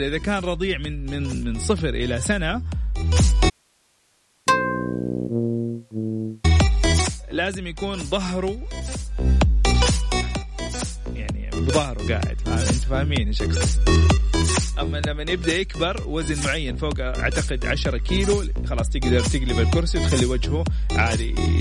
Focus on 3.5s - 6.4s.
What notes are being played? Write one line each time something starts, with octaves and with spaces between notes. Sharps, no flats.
B1 C5
A#2
A2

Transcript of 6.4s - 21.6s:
لازم يكون ظهره يعني بظهره قاعد. أنت فاهمين إيش أما لما يبدأ يكبر وزن معين فوق أعتقد 10 كيلو خلاص تقدر تقلب الكرسي وتخلي وجهه عادي